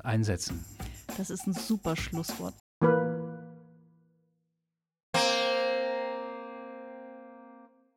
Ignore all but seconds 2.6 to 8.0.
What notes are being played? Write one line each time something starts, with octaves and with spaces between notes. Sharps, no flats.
E3 A#3 B4
A#3 C4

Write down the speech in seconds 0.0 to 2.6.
einsetzen. Das ist ein super Schlusswort,